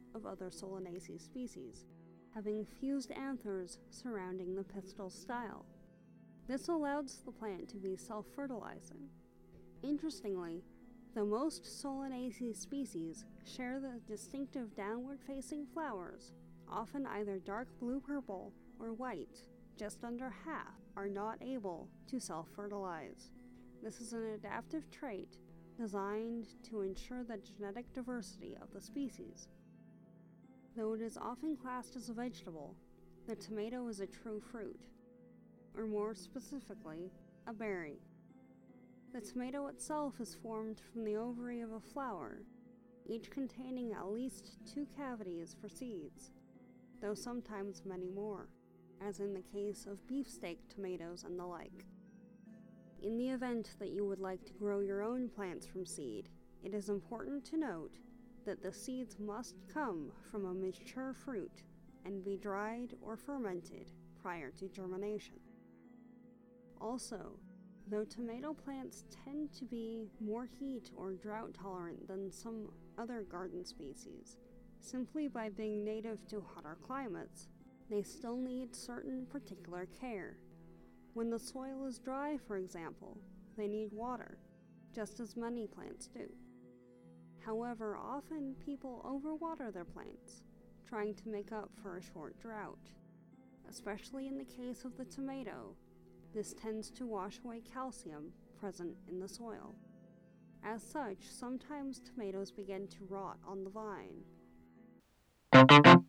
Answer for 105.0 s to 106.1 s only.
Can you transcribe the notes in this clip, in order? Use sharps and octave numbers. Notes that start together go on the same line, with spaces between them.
C3
D3
C3 F3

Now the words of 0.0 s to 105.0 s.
of other Solanaceae species, having fused anthers surrounding the pistil style. This allows the plant to be self fertilizing. Interestingly, Though most Solanaceae species share the distinctive downward facing flowers, often either dark blue purple or white, just under half are not able to self fertilize. This is an adaptive trait designed to ensure the genetic diversity of the species. Though it is often classed as a vegetable, the tomato is a true fruit, or more specifically, a berry. The tomato itself is formed from the ovary of a flower, each containing at least two cavities for seeds, though sometimes many more, as in the case of beefsteak tomatoes and the like. In the event that you would like to grow your own plants from seed, it is important to note that the seeds must come from a mature fruit and be dried or fermented prior to germination. Also, though tomato plants tend to be more heat or drought tolerant than some other garden species. Simply by being native to hotter climates, they still need certain particular care. When the soil is dry, for example, they need water, just as many plants do. However, often people overwater their plants, trying to make up for a short drought. Especially in the case of the tomato, this tends to wash away calcium present in the soil. As such, sometimes tomatoes begin to rot on the vine.